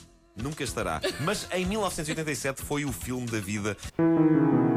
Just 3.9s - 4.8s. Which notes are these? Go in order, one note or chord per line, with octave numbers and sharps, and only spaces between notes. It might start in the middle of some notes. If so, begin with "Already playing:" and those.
E3 E4
D#3 D#4
C#3 C#4
B2 B3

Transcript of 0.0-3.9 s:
Nunca estará. Mas em 1987 foi o filme da vida